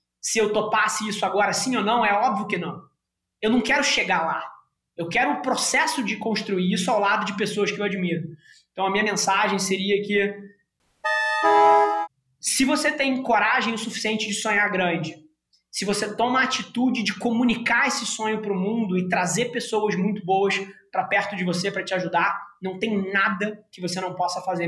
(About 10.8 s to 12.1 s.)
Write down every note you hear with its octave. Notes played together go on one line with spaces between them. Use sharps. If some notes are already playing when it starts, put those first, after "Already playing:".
D#5 A5
E4 G#4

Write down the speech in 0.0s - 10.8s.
se eu topasse isso agora sim ou não, é óbvio que não. Eu não quero chegar lá. Eu quero o processo de construir isso ao lado de pessoas que eu admiro. Então a minha mensagem seria que